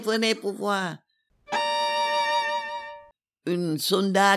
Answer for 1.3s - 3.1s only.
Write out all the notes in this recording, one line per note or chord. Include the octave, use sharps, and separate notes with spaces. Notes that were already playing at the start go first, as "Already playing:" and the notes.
D5 A#5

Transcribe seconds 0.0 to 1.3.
venez pour voir